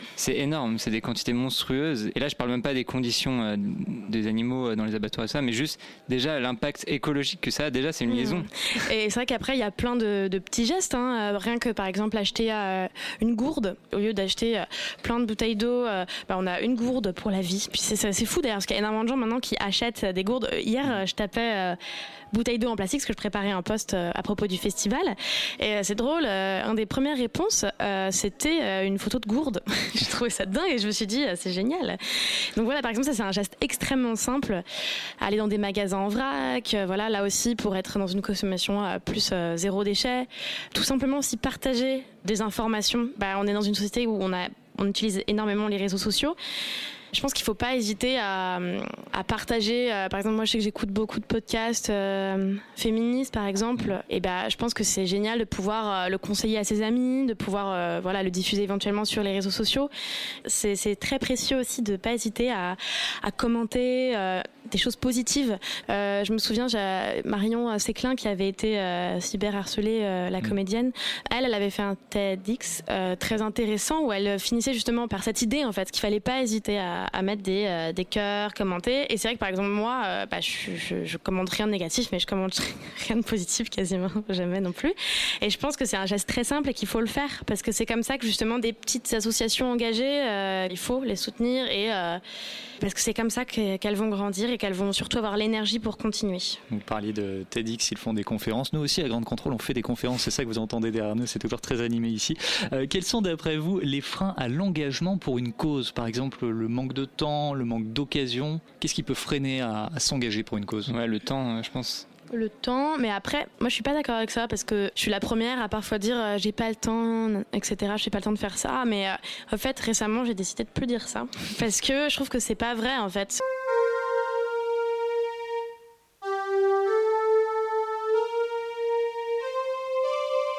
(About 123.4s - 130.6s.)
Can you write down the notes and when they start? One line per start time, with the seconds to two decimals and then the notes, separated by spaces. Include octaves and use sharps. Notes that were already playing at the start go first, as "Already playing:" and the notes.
Already playing: C5
123.67 A#4
126.22 G4
126.85 A4
128.13 A#4
129.40 C5
130.03 D5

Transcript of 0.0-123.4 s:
c'est énorme, c'est des quantités monstrueuses. Et là, je parle même pas des conditions euh, des animaux euh, dans les abattoirs et ça, mais juste déjà l'impact écologique que ça a, déjà, c'est une liaison. Mmh. Et c'est vrai qu'après, il y a plein de, de petits gestes. hein. Euh, Rien que par exemple acheter euh, une gourde, au lieu d'acheter plein de bouteilles d'eau, bah, on a une gourde pour la vie. Puis c'est fou d'ailleurs, parce qu'il y a énormément de gens maintenant qui achètent des gourdes. Hier, euh, je tapais bouteille d'eau en plastique, parce que je préparais un post euh, à propos du festival. Et euh, c'est drôle, euh, un des premières réponses, euh, c'était une photo de gourde. J'ai trouvé ça dingue et je me suis dit, c'est génial. Donc voilà, par exemple, ça c'est un geste extrêmement simple. Aller dans des magasins en vrac, voilà, là aussi pour être dans une consommation plus zéro déchet. Tout simplement aussi partager des informations. Bah, on est dans une société où on a on utilise énormément les réseaux sociaux. Je pense qu'il faut pas hésiter à, à partager. euh, par exemple, moi, je sais que j'écoute beaucoup de podcasts euh, féministes, par exemple. Et ben, je pense que c'est génial de pouvoir euh, le conseiller à ses amis, de pouvoir euh, voilà le diffuser éventuellement sur les réseaux sociaux. C'est très précieux aussi de pas hésiter à, à commenter euh, des choses positives. Euh, je me souviens, Marion Séclin qui avait été euh, cyberharcelée, euh, la comédienne. Elle, elle avait fait un TEDx euh, très intéressant où elle finissait justement par cette idée en fait qu'il fallait pas hésiter à, à mettre des, euh, des cœurs, commenter. Et c'est vrai que par exemple moi, euh, bah, je, je, je commente rien de négatif, mais je commente rien de positif quasiment jamais non plus. Et je pense que c'est un geste très simple et qu'il faut le faire parce que c'est comme ça que justement des petites associations engagées, euh, il faut les soutenir et euh, parce que c'est comme ça que- qu'elles vont grandir et qu'elles vont surtout avoir l'énergie pour continuer. Vous parliez de TEDx, ils font des conférences. Nous aussi, à Grande Contrôle, on fait des conférences. C'est ça que vous entendez derrière nous. C'est toujours très animé ici. Euh, quels sont, d'après vous, les freins à l'engagement pour une cause? Par exemple, le manque de temps, le manque d'occasion. Qu'est-ce qui peut freiner à, à s'engager pour une cause? Ouais, le temps, euh, je pense. Le temps, mais après, moi je suis pas d'accord avec ça parce que je suis la première à parfois dire euh, j'ai pas le temps, etc. J'ai pas le temps de faire ça, mais euh, en fait récemment j'ai décidé de plus dire ça parce que je trouve que c'est pas vrai en fait.